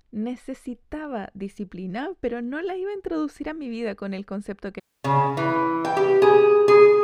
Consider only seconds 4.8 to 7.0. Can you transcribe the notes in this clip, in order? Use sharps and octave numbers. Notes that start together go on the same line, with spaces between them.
C#3
E3
G5
G4
G#4
G#4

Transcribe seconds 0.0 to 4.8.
Necesitaba disciplina, pero no la iba a introducir a mi vida con el concepto que